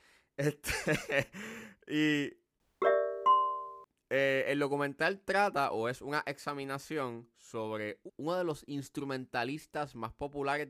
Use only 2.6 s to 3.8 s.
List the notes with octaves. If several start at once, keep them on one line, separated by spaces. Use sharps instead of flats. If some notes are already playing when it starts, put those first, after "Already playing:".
G4 A#4 D5 E5
C6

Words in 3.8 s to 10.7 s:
eh, el documental trata o es una examinación sobre uno de los instrumentalistas más populares